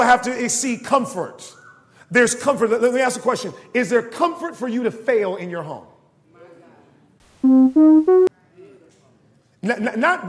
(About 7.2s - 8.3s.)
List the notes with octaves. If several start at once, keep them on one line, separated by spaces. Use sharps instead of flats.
C4
D#4
F#4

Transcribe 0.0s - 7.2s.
have to see comfort. There's comfort. Let me ask a question Is there comfort for you to fail in your home?